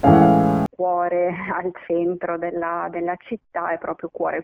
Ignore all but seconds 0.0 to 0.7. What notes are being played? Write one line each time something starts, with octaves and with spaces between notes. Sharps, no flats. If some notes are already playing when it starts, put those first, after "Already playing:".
A2 E3 G#3 C#4 F5
F#5
F5